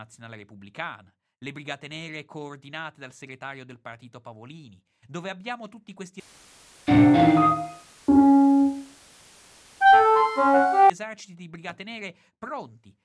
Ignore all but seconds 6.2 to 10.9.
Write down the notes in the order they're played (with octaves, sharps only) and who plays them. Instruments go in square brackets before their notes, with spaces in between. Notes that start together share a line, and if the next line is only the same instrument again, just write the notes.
[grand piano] C3 D4 [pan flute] F#5
[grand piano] D#3 E3 D4 [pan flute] F5
[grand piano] D#6
C#4
[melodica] G5
A4
C6
C#4
F#5
G4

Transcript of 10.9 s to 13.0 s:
eserciti di Brigate Nere pronti